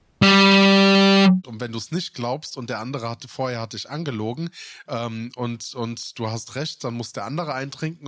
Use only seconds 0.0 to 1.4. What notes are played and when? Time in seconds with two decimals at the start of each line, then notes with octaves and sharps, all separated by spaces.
0.22 G3